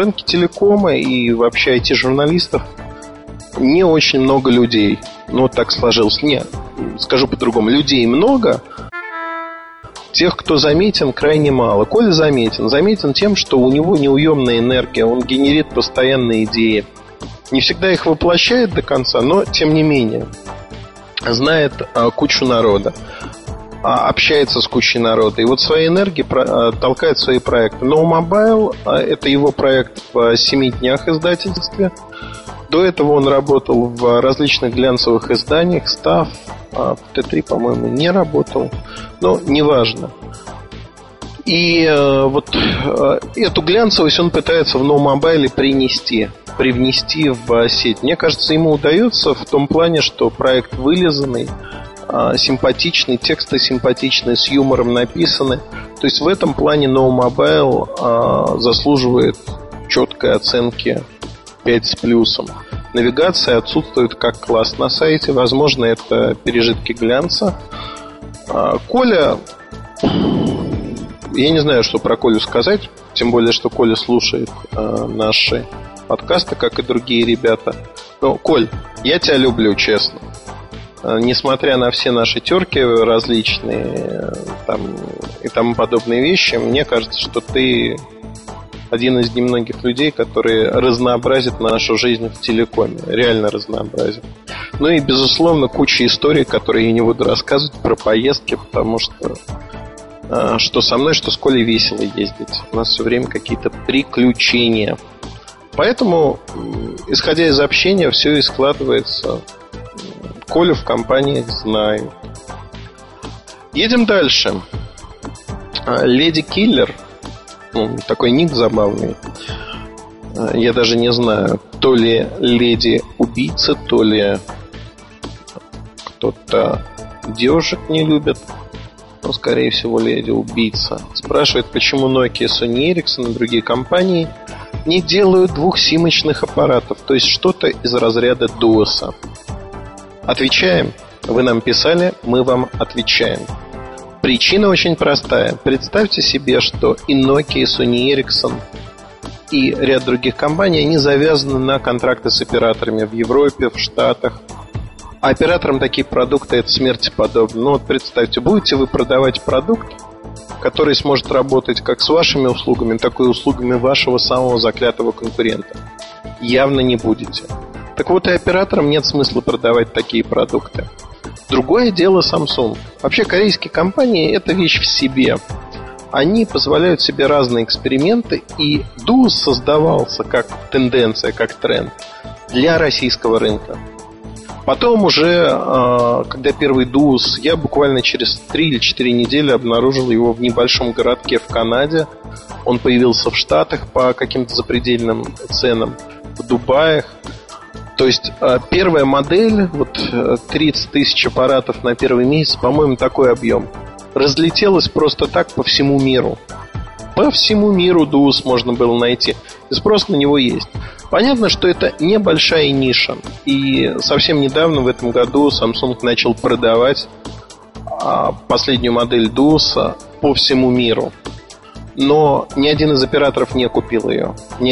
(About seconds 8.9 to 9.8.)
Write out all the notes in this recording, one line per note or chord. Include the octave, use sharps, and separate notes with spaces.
F4
A4
E4